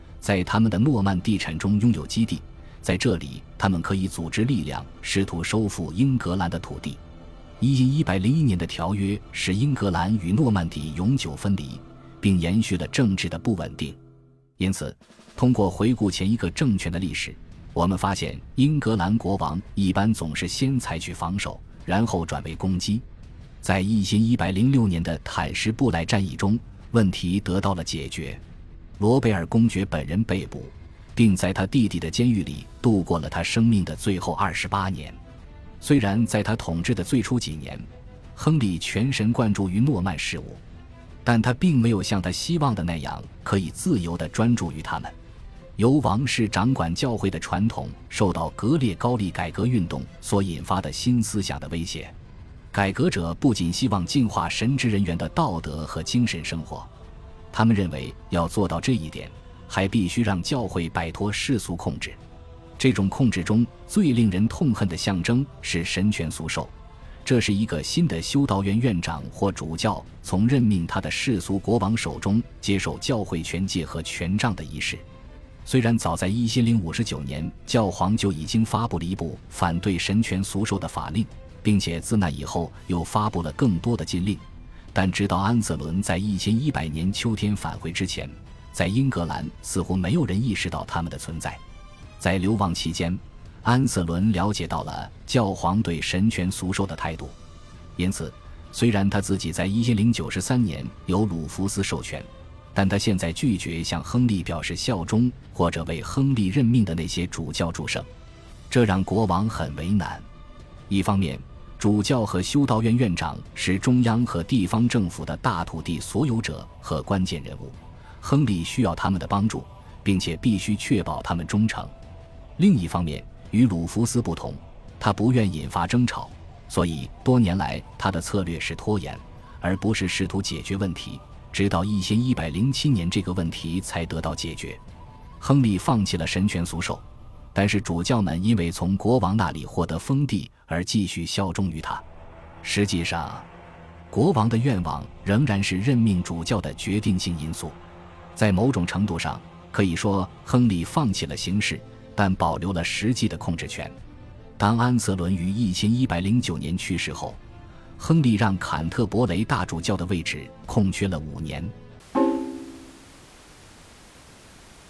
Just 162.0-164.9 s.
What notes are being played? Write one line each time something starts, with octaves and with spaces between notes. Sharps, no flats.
C4 C#4 E4 G4 C5 C#5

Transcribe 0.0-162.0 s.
在他们的诺曼地产中拥有基地，在这里，他们可以组织力量，试图收复英格兰的土地。一一百零一年的条约使英格兰与诺曼底永久分离，并延续了政治的不稳定。因此，通过回顾前一个政权的历史，我们发现英格兰国王一般总是先采取防守，然后转为攻击。在一千一百零六年的坦什布莱战役中，问题得到了解决。罗贝尔公爵本人被捕，并在他弟弟的监狱里度过了他生命的最后二十八年。虽然在他统治的最初几年，亨利全神贯注于诺曼事务，但他并没有像他希望的那样可以自由地专注于他们。由王室掌管教会的传统受到格列高利改革运动所引发的新思想的威胁。改革者不仅希望净化神职人员的道德和精神生活，他们认为要做到这一点，还必须让教会摆脱世俗控制。这种控制中最令人痛恨的象征是神权俗授，这是一个新的修道院院长或主教从任命他的世俗国王手中接受教会权戒和权杖的仪式。虽然早在一千零五十九年，教皇就已经发布了一部反对神权俗授的法令。并且自那以后又发布了更多的禁令，但直到安瑟伦在一千一百年秋天返回之前，在英格兰似乎没有人意识到他们的存在。在流亡期间，安瑟伦了解到了教皇对神权俗授的态度，因此，虽然他自己在一千零九十三年由鲁弗斯授权，但他现在拒绝向亨利表示效忠或者为亨利任命的那些主教祝圣，这让国王很为难。一方面，主教和修道院院长是中央和地方政府的大土地所有者和关键人物，亨利需要他们的帮助，并且必须确保他们忠诚。另一方面，与鲁弗斯不同，他不愿引发争吵，所以多年来他的策略是拖延，而不是试图解决问题。直到一千一百零七年，这个问题才得到解决。亨利放弃了神权俗授，但是主教们因为从国王那里获得封地而继续效忠于他。实际上，国王的愿望仍然是任命主教的决定性因素。在某种程度上，可以说亨利放弃了形式，但保留了实际的控制权。当安瑟伦于一千一百零九年去世后，亨利让坎特伯雷大主教的位置空缺了五年。